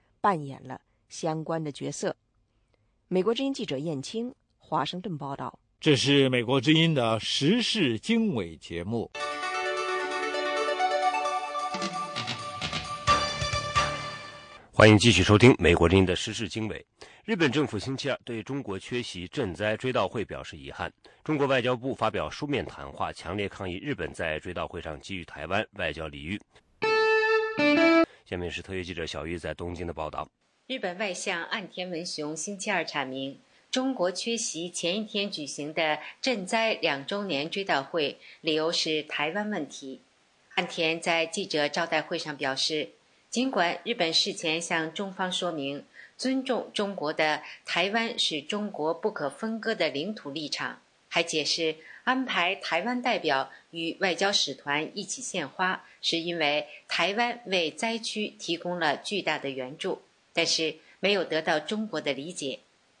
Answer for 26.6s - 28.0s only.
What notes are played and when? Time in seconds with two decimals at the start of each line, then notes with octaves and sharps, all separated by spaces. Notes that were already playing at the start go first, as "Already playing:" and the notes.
26.83 A4
27.59 D4
27.77 E4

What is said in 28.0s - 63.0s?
下面是特约记者小玉在东京的报道。日本外相岸田文雄星期二阐明。中国缺席前一天举行的赈灾两周年追悼会，理由是台湾问题。岸田在记者招待会上表示，尽管日本事前向中方说明尊重中国的台湾是中国不可分割的领土立场，还解释安排台湾代表与外交使团一起献花，是因为台湾为灾区提供了巨大的援助，但是没有得到中国的理解。